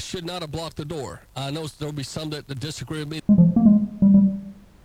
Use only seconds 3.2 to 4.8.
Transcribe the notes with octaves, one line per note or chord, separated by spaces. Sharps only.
G#3
F3
A#3
G#3
G3
G3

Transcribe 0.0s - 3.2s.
should not have blocked the door. I know there'll be some that, that disagree with me.